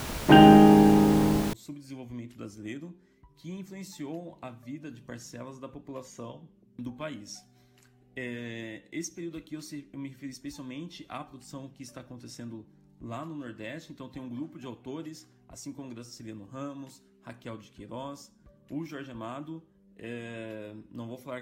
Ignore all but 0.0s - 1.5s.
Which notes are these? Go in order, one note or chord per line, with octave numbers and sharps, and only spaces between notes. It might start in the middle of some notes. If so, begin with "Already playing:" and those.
D#1 G#3 D#4 G5 G6 F7